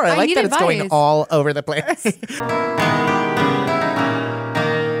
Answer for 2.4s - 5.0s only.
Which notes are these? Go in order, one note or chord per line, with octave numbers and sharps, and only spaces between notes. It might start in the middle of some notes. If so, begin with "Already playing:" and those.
Already playing: B2 A#3 C#4
E4
D#3 G#3 B3
G4
C#3 G3 B3
E4
D#4
A#2 A#3 C#4
D#3 A#3 D#4